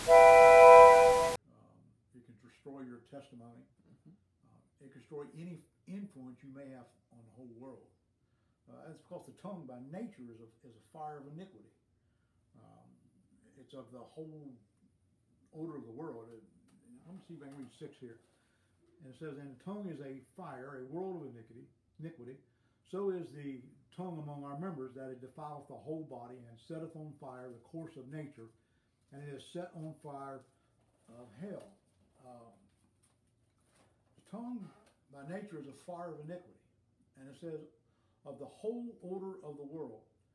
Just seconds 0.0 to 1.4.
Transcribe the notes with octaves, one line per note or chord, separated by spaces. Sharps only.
B4 E5 G5